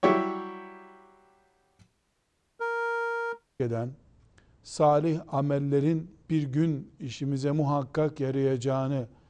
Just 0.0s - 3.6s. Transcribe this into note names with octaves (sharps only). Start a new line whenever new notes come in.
F#3 G3 E4 G4 C#5
A#4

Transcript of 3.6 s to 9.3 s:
eden, salih amellerin bir gün işimize muhakkak yarayacağını